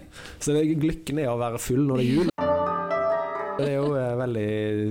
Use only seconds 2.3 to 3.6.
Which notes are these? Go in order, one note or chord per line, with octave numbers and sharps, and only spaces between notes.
F2 D4 D5
G4 D#6
E5
G#4 A#5
G3 G#4